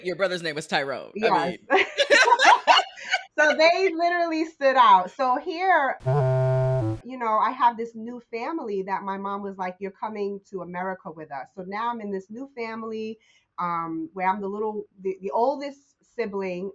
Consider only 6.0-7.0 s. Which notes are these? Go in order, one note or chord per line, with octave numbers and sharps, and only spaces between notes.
C3
D3
C3
A2